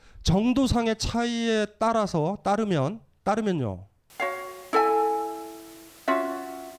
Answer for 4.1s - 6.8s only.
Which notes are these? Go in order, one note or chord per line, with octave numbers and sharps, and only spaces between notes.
F#4 C#5 F5
E4 A4 E5 G#5
C#4 F4 F#4 E5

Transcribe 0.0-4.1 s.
정도상의 차이에 따라서 따르면 따르면요.